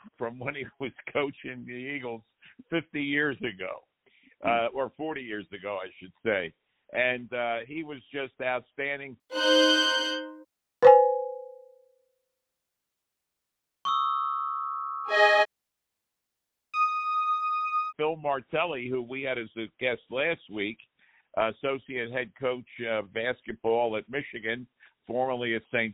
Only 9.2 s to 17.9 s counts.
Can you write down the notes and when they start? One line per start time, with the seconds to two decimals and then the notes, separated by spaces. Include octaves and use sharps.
9.35 D#4 C5 F#6 G6
10.83 B4 C5 G#5
13.85 C#6 D#6 E6
15.11 G#4 D#5 G#5
16.74 D#6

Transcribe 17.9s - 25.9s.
Phil Martelli, who we had as a guest last week, associate head coach of basketball at Michigan, formerly at St.